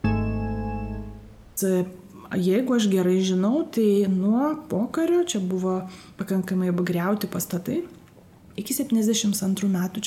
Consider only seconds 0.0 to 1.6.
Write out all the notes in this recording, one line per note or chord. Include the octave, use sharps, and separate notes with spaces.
G#1 G#2 A3 G#5 E7